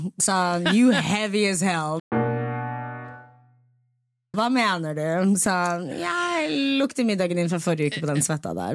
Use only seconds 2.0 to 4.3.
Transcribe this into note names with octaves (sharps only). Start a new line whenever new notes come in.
B2 A#3 D4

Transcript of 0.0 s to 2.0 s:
Sånn, you heavy as hell.